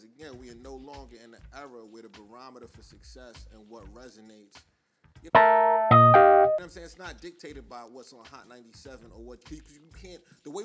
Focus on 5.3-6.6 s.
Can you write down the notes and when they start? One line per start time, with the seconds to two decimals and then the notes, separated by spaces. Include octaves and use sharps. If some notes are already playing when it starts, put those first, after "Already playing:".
5.35 A#4 E5 A5
5.91 A#2 D#5
6.14 G4 F5 G5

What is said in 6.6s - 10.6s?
know what I'm saying? It's not dictated by what's on Hot 97 or what you, you can't. The way